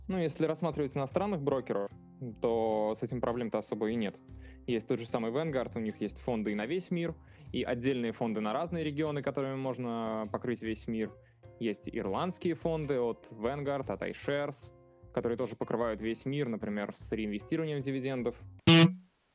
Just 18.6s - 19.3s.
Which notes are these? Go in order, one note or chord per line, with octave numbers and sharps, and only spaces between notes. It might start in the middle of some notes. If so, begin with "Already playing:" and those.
E3